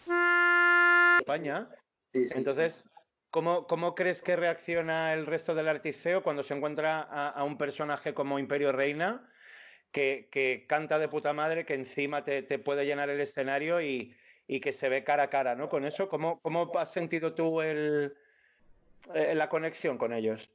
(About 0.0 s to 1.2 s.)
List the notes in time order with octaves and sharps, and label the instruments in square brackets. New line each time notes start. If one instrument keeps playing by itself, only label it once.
[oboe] F4